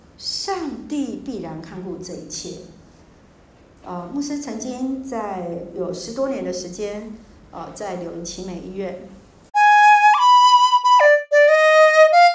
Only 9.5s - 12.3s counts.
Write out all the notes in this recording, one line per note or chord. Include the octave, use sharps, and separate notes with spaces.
G#5
D6
B5
B5
D5
D5
D#5
F5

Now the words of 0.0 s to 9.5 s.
上帝必然看顾这一切。呃，牧师曾经在有十多年的时间，呃，在柳营奇美医院，